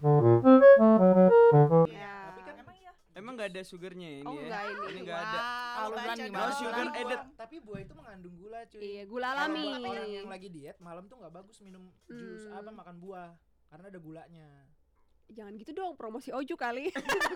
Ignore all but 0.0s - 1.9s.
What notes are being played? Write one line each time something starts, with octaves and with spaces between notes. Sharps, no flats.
D3
A#2
C4
C#5
A3
F#3
F#3
A#4
D3
E3